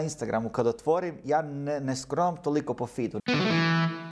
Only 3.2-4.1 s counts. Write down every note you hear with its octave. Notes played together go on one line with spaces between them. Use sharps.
B3
D3
F#3
A3
E3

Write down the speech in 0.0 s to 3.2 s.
Instagramu kad otvorim, ja ne, ne toliko po feedu,